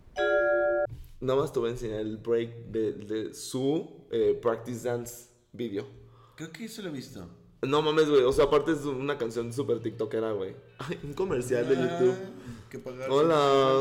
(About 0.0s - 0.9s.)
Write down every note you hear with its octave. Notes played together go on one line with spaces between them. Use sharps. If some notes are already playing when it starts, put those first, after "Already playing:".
F4 G#4 D5 F#5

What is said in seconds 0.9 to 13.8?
Nada más te voy a enseñar el break de, de su eh, Practice Dance video. Creo que eso lo he visto. No mames, güey. O sea, aparte es una canción súper tiktokera, güey. Ay, un comercial de YouTube. Ah, Que pagar Hola.